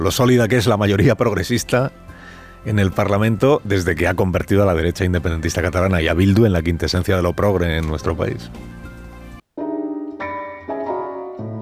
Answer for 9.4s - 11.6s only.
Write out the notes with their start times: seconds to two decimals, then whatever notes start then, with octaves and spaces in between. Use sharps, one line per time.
9.57 D4 D#4 G4 G#4 E5 A#5
10.20 D5 B5 A6 A#6 C#7 D7
10.68 C#4 G#4 D#5 E5 G#5
10.86 F#4 D5 D#5 F5 A#5 B5
11.39 A2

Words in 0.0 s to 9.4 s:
lo sólida que es la mayoría progresista en el Parlamento desde que ha convertido a la derecha independentista catalana y a Bildu en la quintesencia de lo progre en nuestro país.